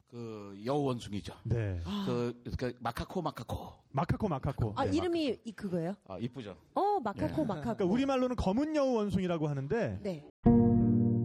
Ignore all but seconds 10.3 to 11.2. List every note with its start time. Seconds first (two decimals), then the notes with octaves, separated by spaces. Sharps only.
10.46 G1 A#2 A#3
10.81 G2